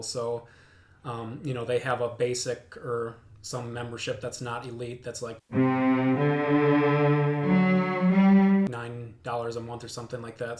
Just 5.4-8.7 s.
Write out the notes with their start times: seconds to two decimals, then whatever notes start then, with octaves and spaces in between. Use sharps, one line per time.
5.54 C3
6.18 D3
7.47 F#3
8.12 G3